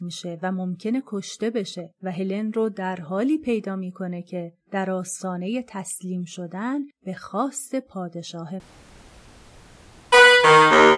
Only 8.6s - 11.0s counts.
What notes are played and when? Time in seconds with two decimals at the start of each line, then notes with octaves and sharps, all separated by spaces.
10.13 B4
10.43 D#3
10.71 D#2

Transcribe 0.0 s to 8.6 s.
میشه و ممکنه کشته بشه و هلن رو در حالی پیدا می‌کنه که در آستانه تسلیم شدن به خواست پادشاه